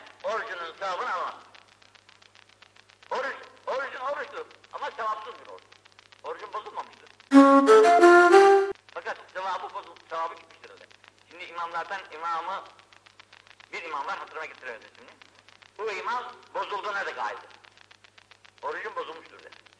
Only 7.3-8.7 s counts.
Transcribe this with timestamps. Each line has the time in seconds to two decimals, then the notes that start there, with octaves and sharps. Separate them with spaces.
7.33 C#4
7.67 A4
7.83 F5
8.00 F4
8.31 G4